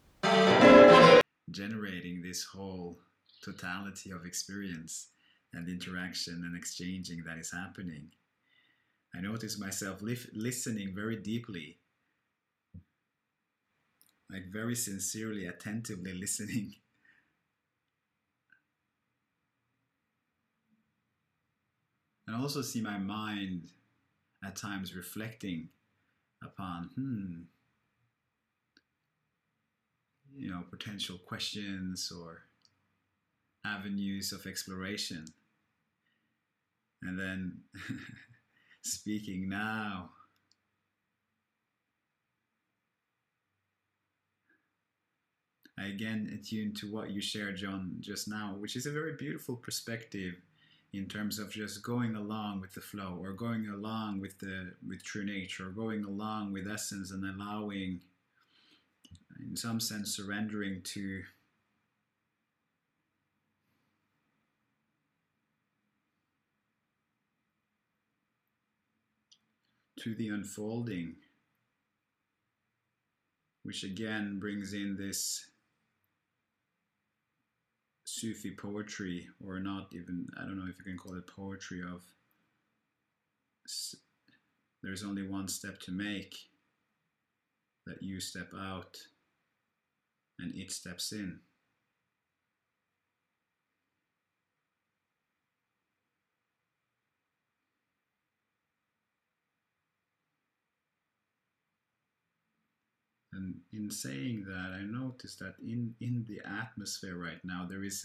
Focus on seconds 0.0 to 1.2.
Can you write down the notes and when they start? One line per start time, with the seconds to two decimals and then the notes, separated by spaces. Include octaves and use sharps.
0.23 F#3 A3
0.47 G2 C3 D#3
0.61 C4 D4 E4 G#4
0.88 A2 E3 C4 C5
1.00 A3 A#4 B4 C#5